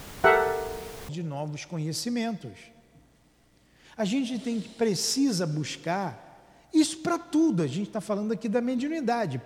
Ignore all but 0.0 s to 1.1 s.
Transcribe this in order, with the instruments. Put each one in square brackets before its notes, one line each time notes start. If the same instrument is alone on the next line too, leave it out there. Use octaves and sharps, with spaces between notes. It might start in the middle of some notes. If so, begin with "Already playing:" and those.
[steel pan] G4 A4 A#4 E5 F#5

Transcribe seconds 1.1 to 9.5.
de novos conhecimentos. A gente tem precisa buscar isso para tudo. A gente está falando aqui da mediunidade,